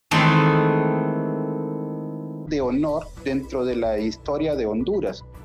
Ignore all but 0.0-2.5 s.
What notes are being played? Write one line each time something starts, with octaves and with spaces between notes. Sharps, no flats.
D#3 E3 G#3 A3 C4 D#4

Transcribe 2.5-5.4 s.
de honor dentro de la historia de Honduras